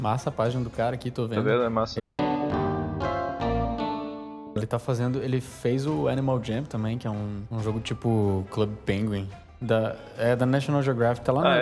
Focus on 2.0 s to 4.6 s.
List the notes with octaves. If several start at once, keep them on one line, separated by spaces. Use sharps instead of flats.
D3 F#3 B3 D4
G1 D#2 G4
C#4 F4 C5 E5
A1 A#3 D5
A3 D4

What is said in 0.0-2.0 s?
Massa a página do cara aqui, tô Tá vendo. vendo? É massa.